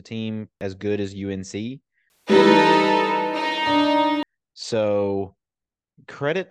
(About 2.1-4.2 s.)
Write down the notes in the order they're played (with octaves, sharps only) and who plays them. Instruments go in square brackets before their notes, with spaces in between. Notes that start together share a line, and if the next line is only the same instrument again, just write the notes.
[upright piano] E3 G3 [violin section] D#4 A4 B4
[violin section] D#4
[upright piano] D4